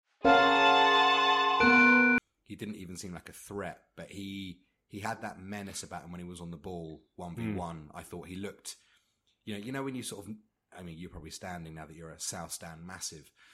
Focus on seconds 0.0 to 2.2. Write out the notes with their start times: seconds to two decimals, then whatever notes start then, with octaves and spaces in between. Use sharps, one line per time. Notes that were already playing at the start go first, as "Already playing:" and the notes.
0.25 C#4 G#4 A#4 F5 F#5 A5 C6
1.60 B3 A#4 F#6 D7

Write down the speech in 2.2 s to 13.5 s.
he didn't even seem like a threat, but he he had that menace about him when he was on the ball one v one. Hmm. I thought he looked, you know, you know when you sort of, I mean, you're probably standing now that you're a South Stand massive,